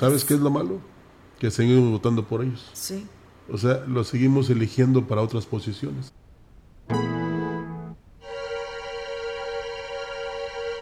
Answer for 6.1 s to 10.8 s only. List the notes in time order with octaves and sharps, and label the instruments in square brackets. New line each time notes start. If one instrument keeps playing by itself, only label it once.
[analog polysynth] A#2 B5 [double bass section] E3 [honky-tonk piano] A3 B3 G#4 [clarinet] E4
[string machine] A#4 C#5 G5 B5 F6